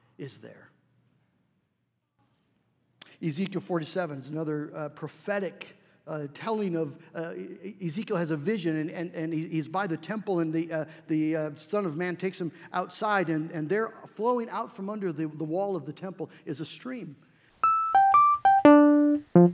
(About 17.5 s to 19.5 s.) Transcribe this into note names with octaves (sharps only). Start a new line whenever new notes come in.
E6
G5
D6
G5
D4
F3